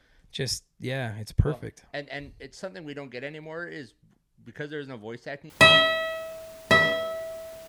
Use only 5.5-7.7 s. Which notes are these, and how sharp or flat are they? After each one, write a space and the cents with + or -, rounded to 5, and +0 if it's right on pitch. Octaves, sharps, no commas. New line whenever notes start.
E5 -30
E5 -20